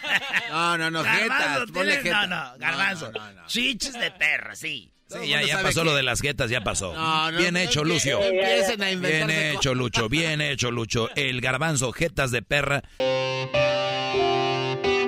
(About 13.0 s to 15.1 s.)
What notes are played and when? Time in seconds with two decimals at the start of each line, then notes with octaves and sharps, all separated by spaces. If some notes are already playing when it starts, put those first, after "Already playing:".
Already playing: C3 C5
13.54 C3 D5
14.14 G4
14.19 F4
14.84 B3 G4